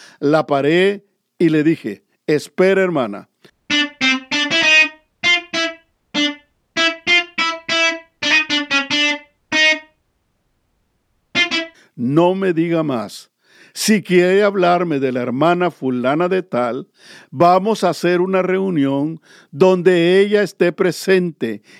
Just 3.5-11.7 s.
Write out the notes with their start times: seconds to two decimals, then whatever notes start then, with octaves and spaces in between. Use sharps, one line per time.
3.71 D4
4.01 C4
4.32 D4
4.51 E4
4.62 D#4
5.24 F4
5.54 E4
6.15 D4
6.77 E4
7.08 F4
7.39 E4
7.69 E4
8.23 D4
8.31 D#4
8.50 D4
8.71 C#4
8.91 D4
9.53 D#4
11.36 F4
11.52 E4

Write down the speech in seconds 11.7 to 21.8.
no me diga más. Si quiere hablarme de la hermana fulana de tal, vamos a hacer una reunión donde ella esté presente